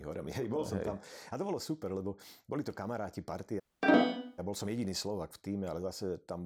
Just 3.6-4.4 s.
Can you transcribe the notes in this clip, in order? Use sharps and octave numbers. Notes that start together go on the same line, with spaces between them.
G4
D#4
B3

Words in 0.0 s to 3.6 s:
horami. Hej, bol som tam. A to bolo super, lebo boli to kamaráti party